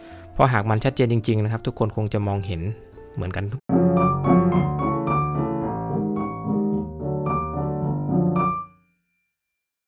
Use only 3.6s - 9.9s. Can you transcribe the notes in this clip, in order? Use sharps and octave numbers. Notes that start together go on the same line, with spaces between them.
F#2 C#3 F3
F#1 D6
F#2 C#3 F3 C#6
D2 C6
C#3 E3 A3 C#6
D2 D6
C#3 E3 A3
A1
G#2 D#3 G3
A1 C#6
G#2 D#3 G3
D#2
D3 F#3 A3
D#2 D6
D3 F#3 A3
G1
F#2 D3 F3
D6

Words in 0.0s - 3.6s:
เพราะหากมันชัดเจนจริง ๆ นะครับ ทุกคนคงจะมองเห็นเหมือนกัน